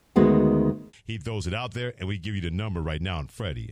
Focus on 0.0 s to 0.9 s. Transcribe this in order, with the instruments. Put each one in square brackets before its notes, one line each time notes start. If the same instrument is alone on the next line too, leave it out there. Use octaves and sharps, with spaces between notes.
[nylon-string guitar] D2 D#3 G#3 B3 F#4